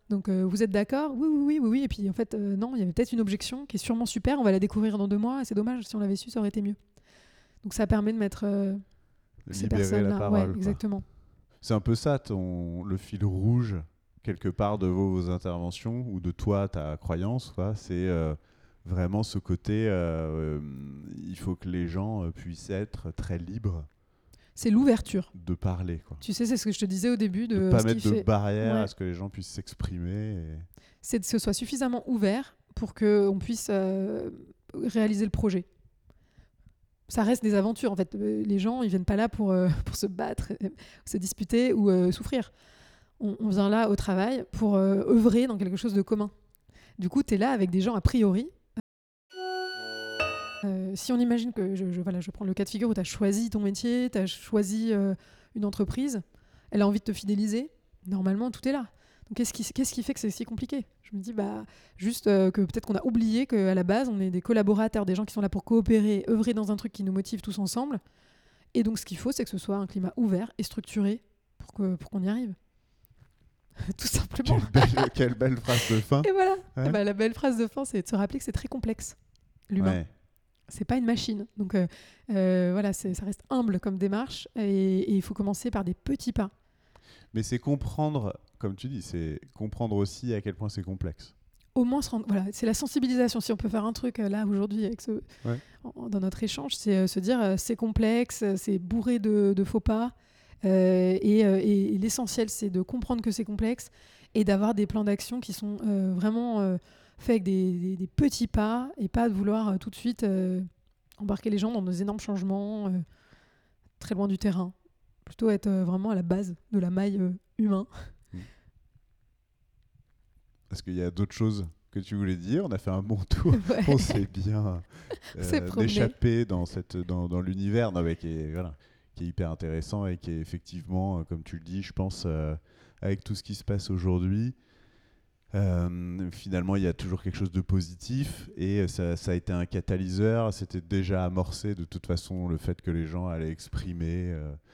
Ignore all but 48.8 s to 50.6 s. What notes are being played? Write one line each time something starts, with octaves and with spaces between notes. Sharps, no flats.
F#4 F#6
A2
D#5 E7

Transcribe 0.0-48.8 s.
Donc, euh, vous êtes d'accord? Oui, oui, oui, oui, oui. Et puis, en fait, euh, non, il y avait peut-être une objection qui est sûrement super, on va la découvrir dans deux mois, et c'est dommage, si on l'avait su, ça aurait été mieux. Donc, ça permet de mettre euh, ces personnes-là. parole. Ouais, exactement. C'est un peu ça, ton, le fil rouge, quelque part, de vos, vos interventions ou de toi, ta croyance. C'est vraiment ce côté, il faut que les gens puissent être très libres C'est l'ouverture. de parler. Quoi. Tu sais, c'est ce que je te disais au début de ne pas mettre de fait- barrière Ouais. à ce que les gens puissent s'exprimer. et- c'est que ce soit suffisamment ouvert pour qu'on puisse euh, réaliser le projet. Ça reste des aventures en fait. Euh, Les gens, ils viennent pas là pour, euh, pour se battre, se disputer ou euh, souffrir. On, on vient là au travail pour œuvrer dans quelque chose de commun. Du coup, tu es là avec des gens a priori.